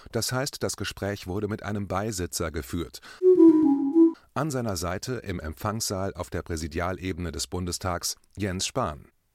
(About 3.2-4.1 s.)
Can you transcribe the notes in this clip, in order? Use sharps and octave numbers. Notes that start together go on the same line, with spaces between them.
F#4
E4
D#4
C#4
E4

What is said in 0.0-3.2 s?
das heißt, das Gespräch wurde mit einem Beisitzer geführt.